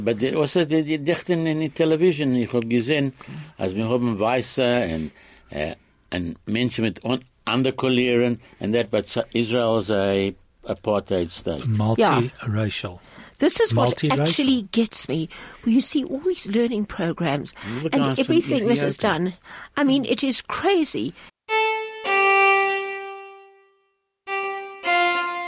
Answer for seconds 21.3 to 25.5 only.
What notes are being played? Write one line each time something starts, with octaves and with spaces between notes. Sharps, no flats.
A4
G4
G4
F4